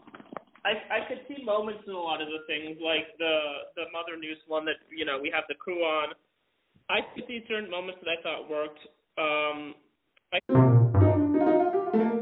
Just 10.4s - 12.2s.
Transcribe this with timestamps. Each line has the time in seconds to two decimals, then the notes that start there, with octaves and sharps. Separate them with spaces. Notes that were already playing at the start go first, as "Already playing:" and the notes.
10.49 C4
10.55 C3 A#3
10.68 A#2
10.94 G2
11.01 D#4
11.07 D4
11.20 D4
11.34 D#4
11.40 F4
11.46 D#4
11.60 F4
11.73 G4
11.86 F4
11.93 A3
12.00 A#3